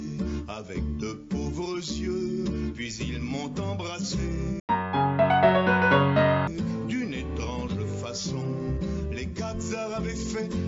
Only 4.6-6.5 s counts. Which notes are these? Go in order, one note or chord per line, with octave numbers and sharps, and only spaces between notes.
F#2 A#5
C#3 G#5
F#2 E5
F#5
F#3 E5
C#5
F#2 B4
B4
C#3 C#5
F#2 D#5